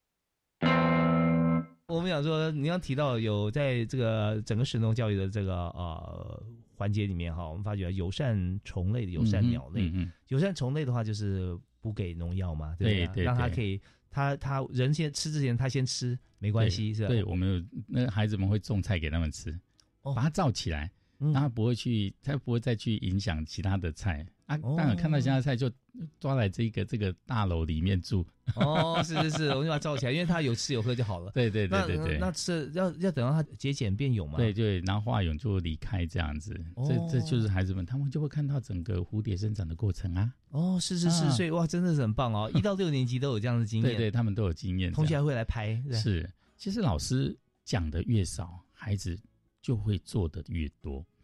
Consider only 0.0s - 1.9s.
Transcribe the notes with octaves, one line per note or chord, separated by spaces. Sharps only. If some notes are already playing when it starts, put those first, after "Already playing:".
E2 C4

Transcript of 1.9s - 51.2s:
我们想说，你刚提到有在这个整个神农教育的这个呃环节里面哈，我们发觉友善虫类的友善鸟类，友善虫类的话就是不给农药嘛，对对？让它可以。他他人先吃之前，他先吃没关系，是吧？对我们那孩子们会种菜给他们吃，把它罩起来，嗯他不会去，他不会再去影响其他的菜啊。当然看到其他菜就抓来这个这个大楼里面住。哦，是是是，我们就把它罩起来，因为它有吃有喝就好了。对对对对对，那吃要要等到它节俭变蛹嘛？对对，然后化蛹就离开这样子。这这就是孩子们，他们就会看到整个蝴蝶生长的过程啊。哦，是是是，所以哇，真的是很棒哦！一到六年级都有这样的经验，对对，他们都有经验，同学还会来拍。是，其实老师讲的越少，孩子就会做的越多。